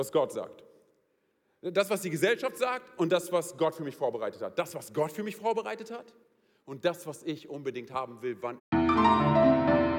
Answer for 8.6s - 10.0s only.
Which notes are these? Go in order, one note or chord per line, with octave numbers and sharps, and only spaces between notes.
E2
D6
A3 C6
A#5
D3
E5
C4
E2 D5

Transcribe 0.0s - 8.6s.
was Gott sagt. Das, was die Gesellschaft sagt und das, was Gott für mich vorbereitet hat. Das, was Gott für mich vorbereitet hat und das, was ich unbedingt haben will, wann